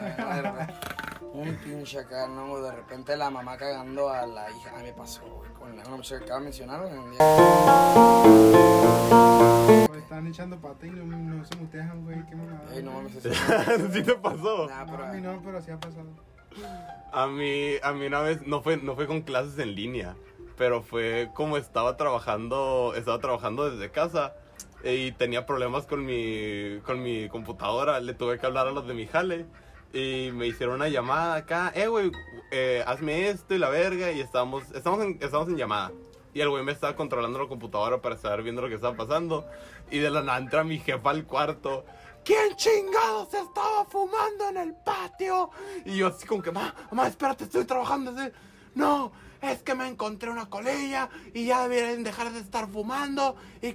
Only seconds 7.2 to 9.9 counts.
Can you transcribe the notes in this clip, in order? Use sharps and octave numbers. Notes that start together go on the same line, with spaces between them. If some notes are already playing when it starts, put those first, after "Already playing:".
Already playing: D#3
F3
C#4
A#3
A2
F3
A#2
A#3
A#2
A3